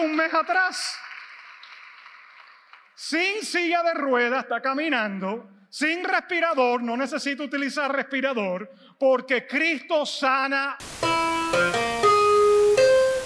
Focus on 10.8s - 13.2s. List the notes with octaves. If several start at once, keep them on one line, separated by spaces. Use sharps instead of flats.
E4
F3
A#3
G#4
C5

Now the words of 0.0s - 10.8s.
un mes atrás. Sin silla de ruedas, está caminando sin respirador, no necesito utilizar respirador, porque Cristo sana